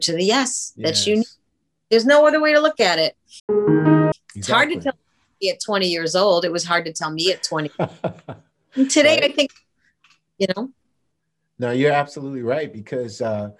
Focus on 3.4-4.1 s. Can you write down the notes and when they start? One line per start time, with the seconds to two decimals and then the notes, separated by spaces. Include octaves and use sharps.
3.49 G#3
3.67 D#3
3.85 D#4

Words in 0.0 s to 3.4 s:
to the yes, yes. that you. Need. There's no other way to look at it.